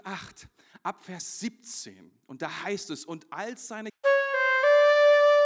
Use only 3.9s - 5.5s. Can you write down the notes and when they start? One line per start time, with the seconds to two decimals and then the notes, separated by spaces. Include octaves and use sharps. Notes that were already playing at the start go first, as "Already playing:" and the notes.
4.04 C#5
4.34 C5
4.63 D5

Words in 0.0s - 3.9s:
8, Abvers 17. Und da heißt es, und als seine